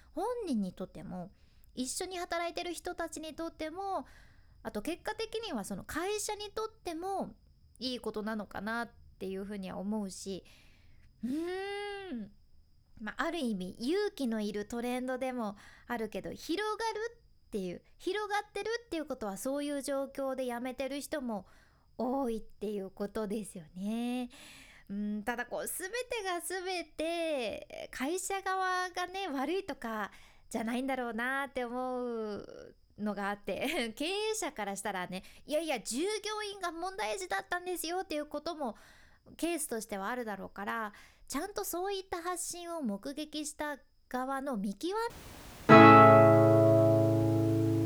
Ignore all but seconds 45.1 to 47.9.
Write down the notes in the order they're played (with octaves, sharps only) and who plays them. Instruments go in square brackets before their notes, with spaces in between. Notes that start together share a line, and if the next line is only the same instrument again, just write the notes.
[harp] A2 C#3 E5 G#5 E6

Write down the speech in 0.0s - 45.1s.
本人にとっても一緒に働いてる人たちにとってもあと結果的にはその会社にとってもいいことなのかなっていうふうには思うしうーんまあ、ある意味勇気のいるトレンドでもあるけど広がるっていう広がってるっていうことはそういう状況で辞めてる人も多いっていうことですよね。うんただこう全てが全て会社側がね悪いとかじゃないんだろうなって思うのがあって 経営者からしたらねいやいや従業員が問題児だったんですよっていうこともケースとしてはあるだろうからちゃんとそういった発信を目撃した側の見極